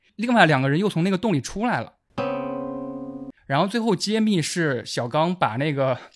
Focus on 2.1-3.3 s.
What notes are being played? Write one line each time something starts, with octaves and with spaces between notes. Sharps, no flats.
C#3 B3 C4